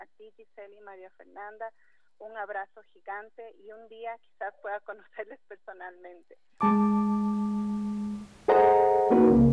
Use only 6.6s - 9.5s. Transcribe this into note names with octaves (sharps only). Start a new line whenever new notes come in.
G#3 A5 D6
G#4 A4 C5 D#5 F#5 A#5
A#3 C#4 D#4 F#4 A#4 B4
C2 C#3 A#3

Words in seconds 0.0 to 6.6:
A ti, Giselle y María Fernanda un abrazo gigante y un día quizás pueda conocerles personalmente.